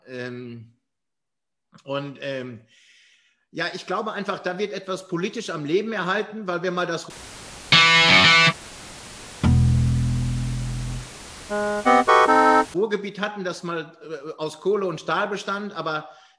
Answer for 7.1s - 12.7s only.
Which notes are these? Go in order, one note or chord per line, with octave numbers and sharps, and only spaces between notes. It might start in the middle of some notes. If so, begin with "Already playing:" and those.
E3
F#2
E3
E1 B3
G#3
B3 C4 G4 D#5 F#5
F#4 G4 A4 B4 D#5 C#6
C4 D#4 A4